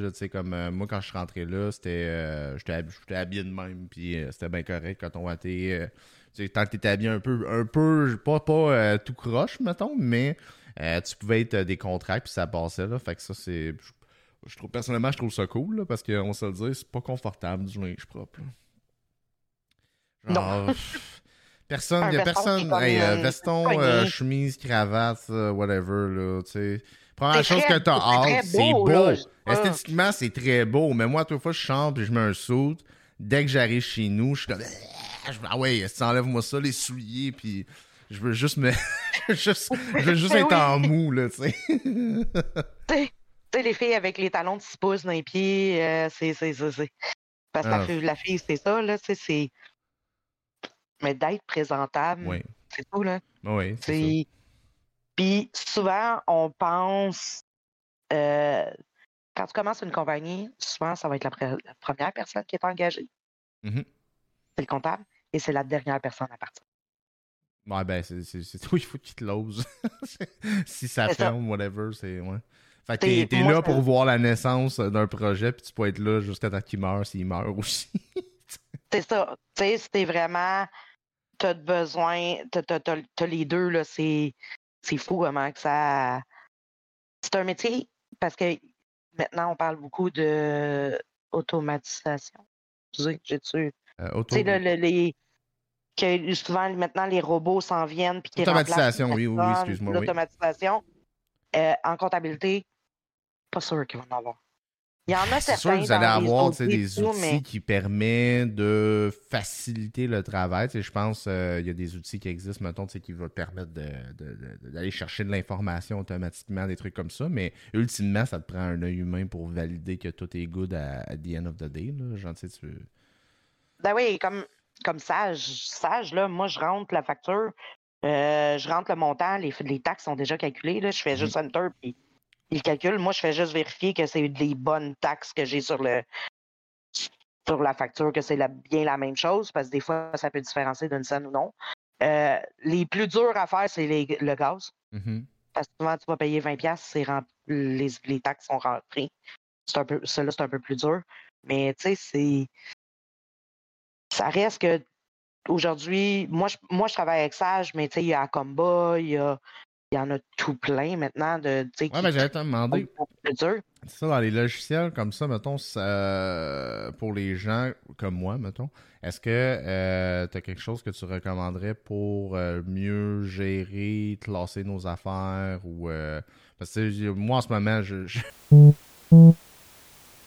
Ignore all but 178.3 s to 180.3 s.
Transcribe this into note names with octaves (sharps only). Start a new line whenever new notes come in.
D3
E3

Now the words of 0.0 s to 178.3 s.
Là, comme moi, quand je suis rentré là, c'était j'étais habillé de même, puis c'était bien correct quand on était. tant que t'étais habillé un peu, un peu, pas, pas tout croche, mettons, mais euh, tu pouvais être euh, des contrats puis ça passait. Là, fait que ça, c'est. Je, trouve, personnellement, je trouve ça cool parce qu'on se le dit, c'est pas confortable du linge propre. Genre. Personne, il y a personne. Hey, euh, veston, chemise, cravate, whatever, là, tu sais. Première chose que t'as hâte, c'est beau. Esthétiquement, c'est très beau. Mais moi, toute fois, je chante et je mets un saut. Dès que j'arrive chez nous, je suis comme. Ah ouais, enlève-moi ça, les souliers, puis je veux juste me. juste, je veux juste ben être en mou, là, tu sais. tu sais, les filles avec les talons de 6 pouces dans les pieds, euh, c'est c'est ça, c'est. Parce que la, ah. fille, c'est ça, là, tu sais, c'est. Mais d'être présentable, c'est tout, là. Oui, c'est Puis souvent, on pense. Euh, quand tu commences une compagnie, souvent, ça va être la, première personne qui est engagée. Mm-hmm. C'est le comptable et c'est la dernière personne à partir. Ouais, ben, c'est tout, il faut qu'il te l'ose. si ça ferme, whatever, c'est. Ouais. Fait que t'es là pour voir la naissance d'un projet, puis tu peux être là jusqu'à temps qu'il meurt, s'il meurt aussi. c'est ça. Tu sais, si t'es vraiment. T'as besoin. T'as les deux, là. C'est fou comment que ça. C'est un métier parce que maintenant, on parle beaucoup de automatisation. J'ai-tu. Euh, tu sais, les que souvent maintenant les robots s'en viennent puis L'automatisation, oui, oui, excuse-moi. L'automatisation. Euh, en comptabilité, pas sûr qu'ils vont en avoir. Il y en a C'est sûr que vous allez avoir des outils qui permettent de faciliter le travail. je pense qu'il euh, y a des outils qui existent, mettons, qui vont te permettre d'aller chercher de l'information automatiquement, des trucs comme ça. Mais ultimement, ça te prend un œil humain pour valider que tout est good à, the end of the day. Là. tu... Ben oui, comme, comme sage, sage, là, moi, je rentre la facture, euh, je rentre le montant, les, les taxes sont déjà calculées. Là, je fais mm-hmm. juste enter, puis il calcule. Moi, je fais juste vérifier que c'est des bonnes taxes que j'ai sur le sur la facture, que c'est bien la même chose, parce que des fois, ça peut différencier d'une scène ou non. Euh, les plus durs à faire, c'est le gaz. Mm-hmm. Parce que souvent, tu vas payer 20$, c'est les, les, taxes sont rentrées. C'est un peu, c'est un peu plus dur. Mais tu sais, c'est. Ça reste que aujourd'hui, moi je, moi, je travaille avec Sage, mais tu sais, il y a Acomba, il y a il y en a tout plein maintenant de. Ouais, mais j'allais te demander. C'est ça, dans les logiciels comme ça, mettons, pour les gens comme moi, mettons, est-ce que euh, tu as quelque chose que tu recommanderais pour euh, mieux gérer, classer nos affaires ou. Euh, parce que moi, en ce moment, j'ai